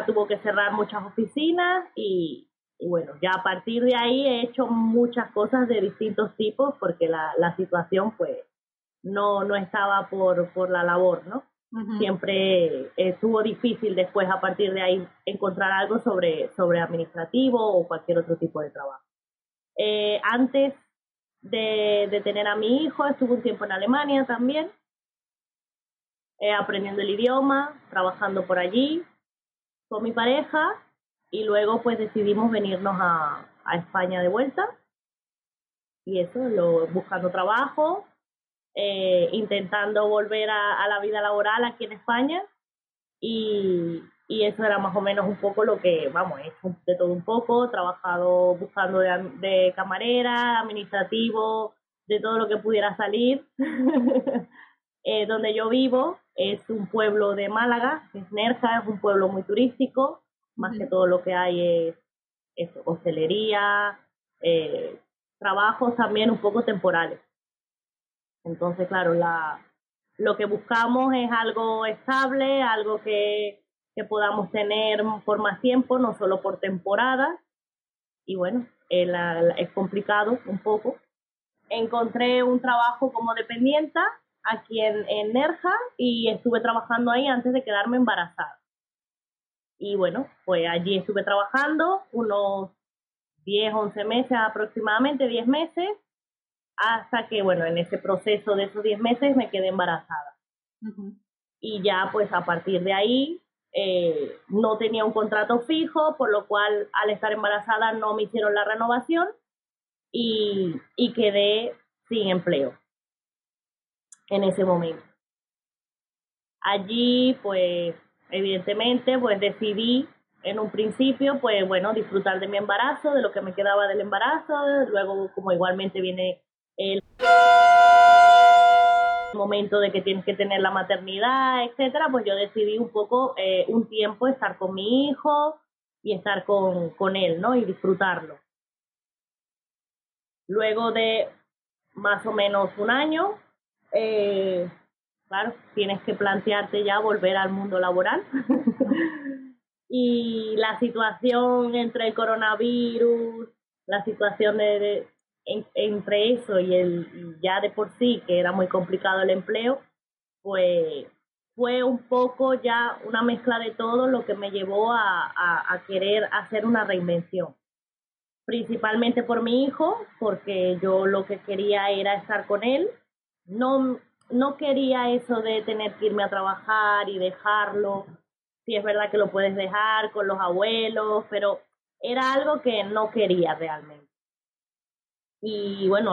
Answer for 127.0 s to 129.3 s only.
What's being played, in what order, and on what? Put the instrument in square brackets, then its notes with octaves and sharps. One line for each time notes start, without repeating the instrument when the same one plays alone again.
[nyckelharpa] B4 F5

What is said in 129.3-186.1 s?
momento de que tienes que tener la maternidad, etcétera, pues yo decidí un poco eh, un tiempo estar con mi hijo y estar con, con él, ¿no? Y disfrutarlo. Luego de más o menos un año, eh, claro, tienes que plantearte ya volver al mundo laboral. y la situación entre el coronavirus, la situación de, entre eso y el ya de por sí que era muy complicado el empleo, pues fue un poco ya una mezcla de todo lo que me llevó a, a querer hacer una reinvención. Principalmente por mi hijo, porque yo lo que quería era estar con él. No, no quería eso de tener que irme a trabajar y dejarlo. Sí, es verdad que lo puedes dejar con los abuelos, pero era algo que no quería realmente. Y bueno,